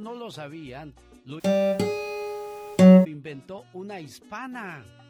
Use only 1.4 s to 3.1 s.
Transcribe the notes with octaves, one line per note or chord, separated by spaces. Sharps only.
G3
G#4
F#3